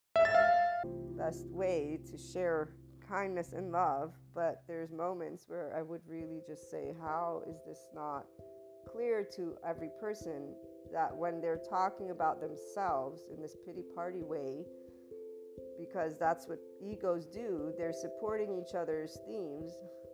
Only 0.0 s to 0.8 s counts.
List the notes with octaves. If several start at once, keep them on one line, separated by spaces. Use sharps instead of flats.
E5
A6
F5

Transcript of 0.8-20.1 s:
best way to share kindness and love but there's moments where i would really just say how is this not clear to every person that when they're talking about themselves in this pity party way, because that's what egos do, they're supporting each other's themes